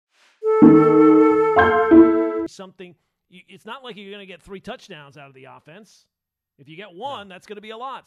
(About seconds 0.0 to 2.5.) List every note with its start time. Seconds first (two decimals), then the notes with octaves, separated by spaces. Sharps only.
0.43 A4
0.62 D#3
1.56 F5 C6 G6
1.91 E4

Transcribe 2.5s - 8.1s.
something. you- It's not like you're going to get three touchdowns out of the offense. If you get one, that's going to be a lot.